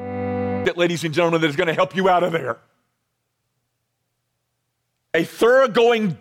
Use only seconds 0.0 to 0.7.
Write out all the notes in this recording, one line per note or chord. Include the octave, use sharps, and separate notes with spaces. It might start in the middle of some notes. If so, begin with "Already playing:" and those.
Already playing: G2 G3 B3